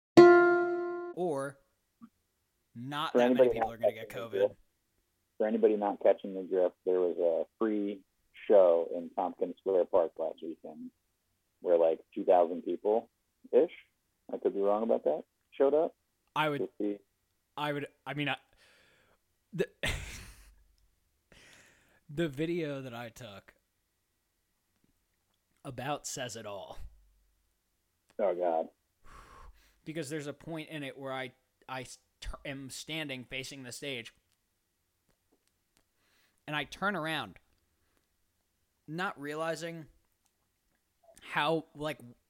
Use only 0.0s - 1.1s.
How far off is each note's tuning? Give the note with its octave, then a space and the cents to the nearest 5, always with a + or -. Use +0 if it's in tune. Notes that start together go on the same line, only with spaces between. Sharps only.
F4 +5 E5 -5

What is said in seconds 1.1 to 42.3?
or not For that many anybody people are gonna get COVID. For anybody not catching the drift, there was a free show in Tompkins Square Park last weekend where like 2,000 people ish I could be wrong about that. Showed up. I would. see. I would. I mean, I, the the video that I took about says it all Oh God. because there's a point in it where I I t- am standing facing the stage and I turn around not realizing how like